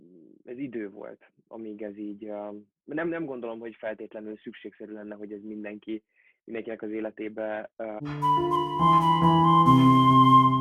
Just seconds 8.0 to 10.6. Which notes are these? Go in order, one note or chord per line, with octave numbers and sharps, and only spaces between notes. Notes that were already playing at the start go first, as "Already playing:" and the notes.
Already playing: D3
B5
F4
C6
B5
E3 C6
B5
E3 B5
C6
C3 C6
C3